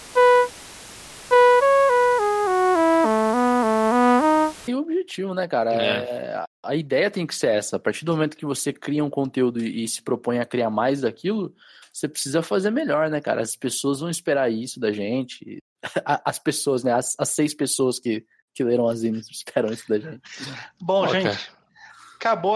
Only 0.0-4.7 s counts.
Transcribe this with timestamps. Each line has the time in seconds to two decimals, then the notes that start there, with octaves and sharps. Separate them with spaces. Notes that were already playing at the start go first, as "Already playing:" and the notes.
0.16 B4
1.31 B4
1.61 C#5
1.89 B4
2.19 G#4
2.47 F#4
2.76 E4
3.05 A3
3.34 B3
3.63 A3
3.92 B3
4.20 D#4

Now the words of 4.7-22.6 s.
e o objetivo, né, cara? É. É, a ideia tem que ser essa. A partir do momento que você cria um conteúdo e, e se propõe a criar mais daquilo, você precisa fazer melhor, né, cara? As pessoas vão esperar isso da gente. As pessoas, né? As, as seis pessoas que, que leram as inas esperam isso da gente. Bom, okay. gente, acabou